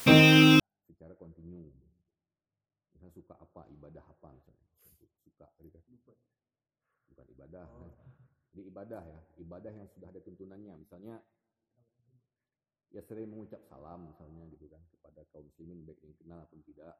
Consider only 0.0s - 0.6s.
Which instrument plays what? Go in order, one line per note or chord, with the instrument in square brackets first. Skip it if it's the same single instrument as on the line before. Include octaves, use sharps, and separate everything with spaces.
[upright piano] D#3 D#4 [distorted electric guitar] C4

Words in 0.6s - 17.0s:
secara kontinu. Misalnya suka apa, ibadah apa misalnya. Suka, bukan ibadah. Oh. Jadi ibadah ya, ibadah yang sudah ada tuntunannya. Misalnya ya sering mengucap salam misalnya gitu kan kepada kaum muslimin baik yang kenal maupun tidak